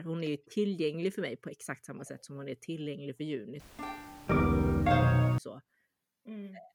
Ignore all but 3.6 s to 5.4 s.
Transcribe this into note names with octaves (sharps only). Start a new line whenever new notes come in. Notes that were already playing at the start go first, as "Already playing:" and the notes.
D4 G5
F1 C#2 D#3 G3 B3 A#4 D6
B1 D#4 C5 C#5 F5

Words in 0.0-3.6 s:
Hon är tillgänglig för mig på exakt samma sätt som hon är tillgänglig för Juni.